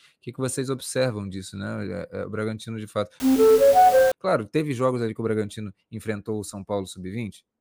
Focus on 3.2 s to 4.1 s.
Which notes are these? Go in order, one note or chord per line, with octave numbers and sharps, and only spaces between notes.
C4
A4
C#5
F#5
C5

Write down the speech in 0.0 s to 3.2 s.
que, que vocês observam disso, né? É, é, o Bragantino, de fato.